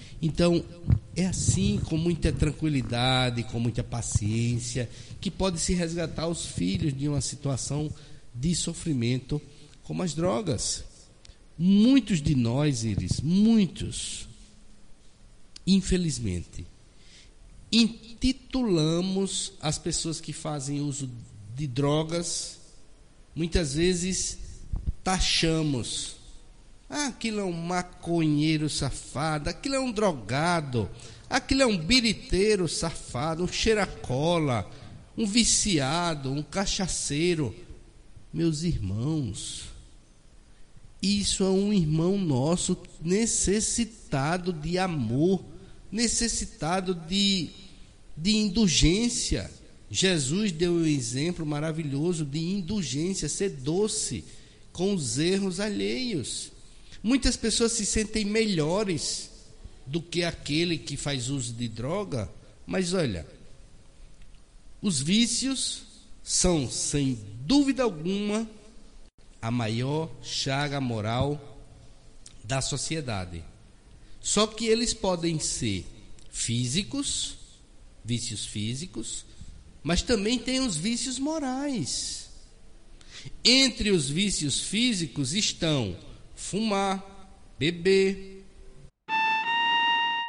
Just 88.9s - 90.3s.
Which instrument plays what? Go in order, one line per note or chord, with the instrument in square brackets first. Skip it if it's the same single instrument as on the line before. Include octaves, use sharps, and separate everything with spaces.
[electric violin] A5
A#5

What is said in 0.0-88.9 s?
Então, é assim, com muita tranquilidade, com muita paciência, que pode se resgatar os filhos de uma situação de sofrimento como as drogas. Muitos de nós, eles, muitos, infelizmente, intitulamos as pessoas que fazem uso de drogas, muitas vezes taxamos. Aquilo é um maconheiro safado, aquilo é um drogado, aquilo é um biriteiro safado, um cheiracola, um viciado, um cachaceiro. Meus irmãos, isso é um irmão nosso necessitado de amor, necessitado de, de indulgência. Jesus deu um exemplo maravilhoso de indulgência, ser doce com os erros alheios. Muitas pessoas se sentem melhores do que aquele que faz uso de droga, mas olha, os vícios são, sem dúvida alguma, a maior chaga moral da sociedade. Só que eles podem ser físicos, vícios físicos, mas também tem os vícios morais. Entre os vícios físicos estão fumar, beber,